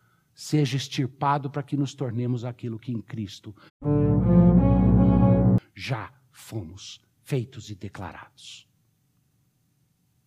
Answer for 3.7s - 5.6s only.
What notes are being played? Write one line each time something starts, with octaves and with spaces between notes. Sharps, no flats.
B1 A2 D3
F3
C#4
C#4